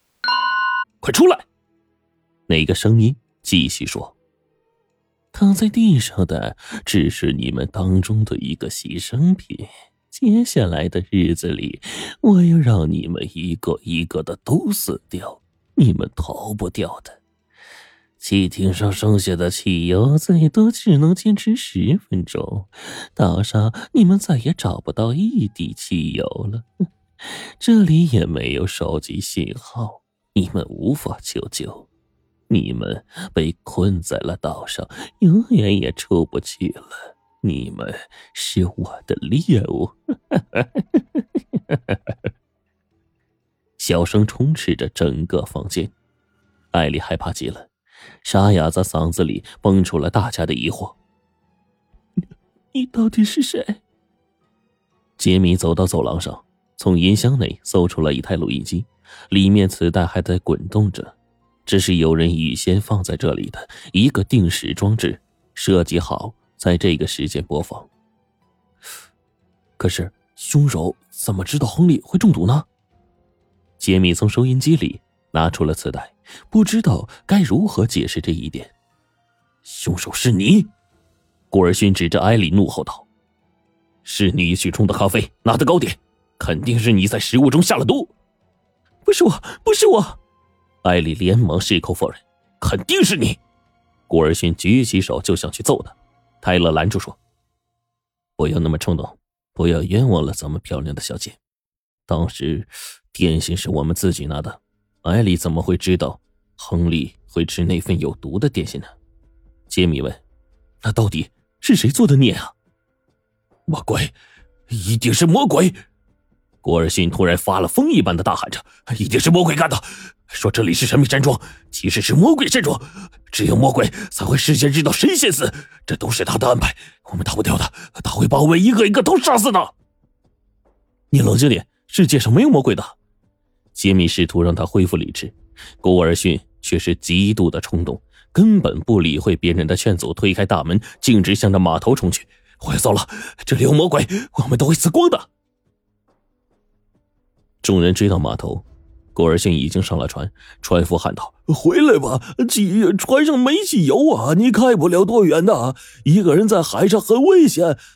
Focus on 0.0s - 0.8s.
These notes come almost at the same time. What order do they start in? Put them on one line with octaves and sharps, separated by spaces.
F#6 B5 C6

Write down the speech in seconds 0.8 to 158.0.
快出来！”那个声音继续说：“躺在地上的只是你们当中的一个牺牲品。接下来的日子里，我要让你们一个一个的都死掉，你们逃不掉的。汽艇上剩下的汽油最多只能坚持十分钟，岛上你们再也找不到一滴汽油了。这里也没有手机信号，你们无法求救。你们被困在了岛上，永远也出不去了。你们是我的猎物。笑声充斥着整个房间，艾丽害怕极了，沙哑在嗓子里蹦出了大家的疑惑：“你到底是谁？”杰米走到走廊上，从音箱内搜出了一台录音机，里面磁带还在滚动着。这是有人预先放在这里的一个定时装置，设计好在这个时间播放。可是凶手怎么知道亨利会中毒呢？杰米从收音机里拿出了磁带，不知道该如何解释这一点。凶手是你，古尔逊指着艾莉怒吼道：“是你去冲的咖啡，拿的糕点，肯定是你在食物中下了毒。”不是我，不是我。艾丽连忙矢口否认：“肯定是你！”古尔逊举起手就想去揍他，泰勒拦住说：“不要那么冲动，不要冤枉了咱们漂亮的小姐。当时点心是我们自己拿的，艾丽怎么会知道亨利会吃那份有毒的点心呢？”杰米问：“那到底是谁做的孽啊？”魔鬼，一定是魔鬼！古尔逊突然发了疯一般的大喊着：“一定是魔鬼干的！”说这里是神秘山庄，其实是魔鬼山庄，只有魔鬼才会事先知道神仙死，这都是他的安排，我们逃不掉的，他会把我们一个一个都杀死的。你冷静点，世界上没有魔鬼的。杰米试图让他恢复理智，古尔逊却是极度的冲动，根本不理会别人的劝阻，推开大门，径直向着码头冲去。我要走了，这里有魔鬼，我们都会死光的。众人追到码头，古尔逊已经上了船。船夫喊道：“回来吧，汽船上没汽油啊，你开不了多远的。一个人在海上很危险，